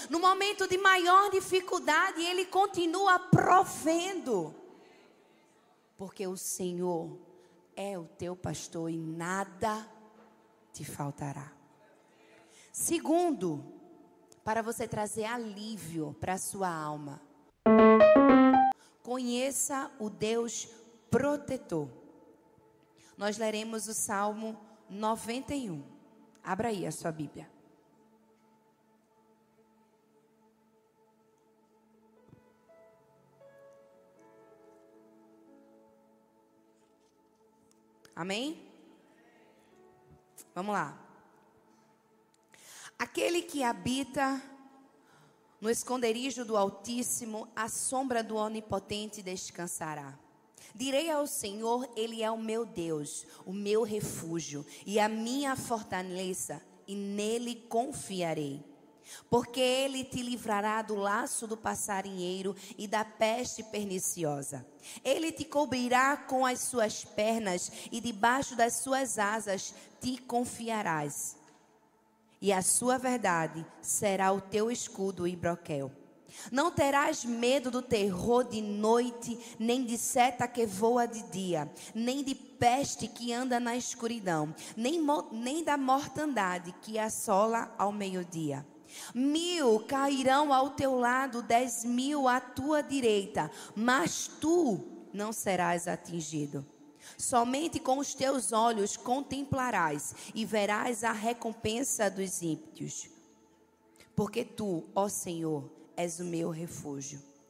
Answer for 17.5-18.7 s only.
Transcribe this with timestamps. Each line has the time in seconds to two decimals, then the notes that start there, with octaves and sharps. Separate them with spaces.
17.66 A3
17.78 A3
18.00 D#5
18.16 C#4
18.29 C4
18.53 G5